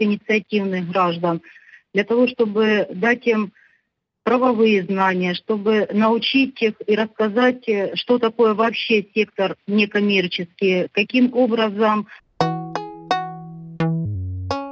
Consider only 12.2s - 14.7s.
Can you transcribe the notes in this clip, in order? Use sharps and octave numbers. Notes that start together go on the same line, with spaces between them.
E3 F#4
G#4
F#4
E3
G#2
F#2
C#4